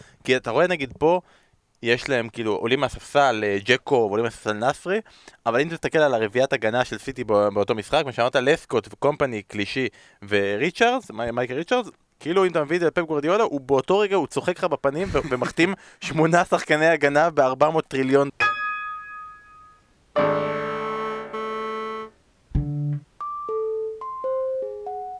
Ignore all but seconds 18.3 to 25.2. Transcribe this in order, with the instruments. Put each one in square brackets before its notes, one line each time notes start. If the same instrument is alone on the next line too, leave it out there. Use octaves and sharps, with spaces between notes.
[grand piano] D#6 G#6 D#7
[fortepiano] G#1 D4 D5 [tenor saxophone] A3
[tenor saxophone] A3
[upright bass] D3
[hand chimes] D6
A4
C6
C5
G#4
F#5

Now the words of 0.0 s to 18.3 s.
כי אתה רואה נגיד פה, יש להם כאילו עולים מהספסל אה, דז'קו ועולים מהספסל נסרי, אבל אם תסתכל על הרביעיית הגנה של סיטי בא- באותו משחק, מה שאמרת לסקוט וקומפני, קלישי וריצ'רדס, מי- מייקה ריצ'רדס, כאילו אם אתה מביא את זה לפפ גורדיאלה, הוא באותו רגע הוא צוחק לך בפנים ומחתים שמונה שחקני הגנה ב-400 טריליון